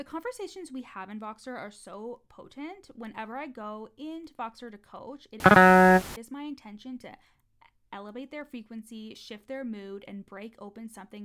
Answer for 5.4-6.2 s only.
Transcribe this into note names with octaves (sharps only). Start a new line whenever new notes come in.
F#3
G#3
F#3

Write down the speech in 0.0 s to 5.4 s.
conversations we have in Voxer are so potent. Whenever I go into Voxer to coach, it